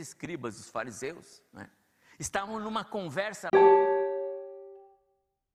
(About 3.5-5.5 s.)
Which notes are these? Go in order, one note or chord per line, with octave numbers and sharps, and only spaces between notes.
G4 C#5 A5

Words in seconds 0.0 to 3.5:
escribas, os fariseus, né? Estavam numa conversa